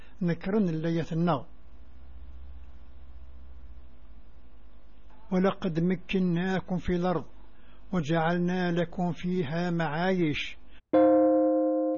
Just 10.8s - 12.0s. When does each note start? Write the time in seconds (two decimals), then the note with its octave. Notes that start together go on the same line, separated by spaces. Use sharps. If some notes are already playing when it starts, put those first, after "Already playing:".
10.93 D#4 C5 F5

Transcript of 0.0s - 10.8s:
نكرن اللية النار ولقد مكناكم في الأرض وجعلنا لكم فيها معايش